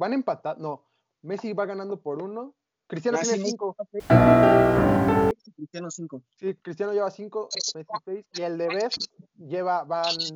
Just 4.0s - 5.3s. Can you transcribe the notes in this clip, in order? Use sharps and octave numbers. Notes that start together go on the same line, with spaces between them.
B1 B2 E4
E4
G4
A1 G2 D3
A4